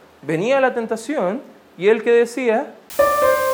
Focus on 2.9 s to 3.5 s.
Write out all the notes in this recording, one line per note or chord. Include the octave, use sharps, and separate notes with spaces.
D5
C5